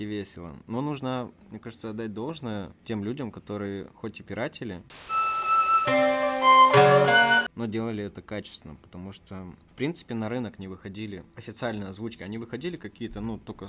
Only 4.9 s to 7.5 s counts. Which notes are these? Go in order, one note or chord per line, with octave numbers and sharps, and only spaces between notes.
E6
E6
C4 D5
C6
C#3 F#3 D5
A#3 F#6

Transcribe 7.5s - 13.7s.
но делали это качественно, потому что, в принципе, на рынок не выходили официальные озвучки. Они выходили какие-то, ну, только